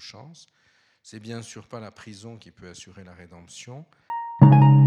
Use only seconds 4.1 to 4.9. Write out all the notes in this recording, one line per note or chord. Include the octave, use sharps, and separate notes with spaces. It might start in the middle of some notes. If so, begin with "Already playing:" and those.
Already playing: A#5
C#3 G#3 D#4 A#5
G#5
A#5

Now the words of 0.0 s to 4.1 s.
chances. C'est bien sûr pas la prison qui peut assurer la rédemption,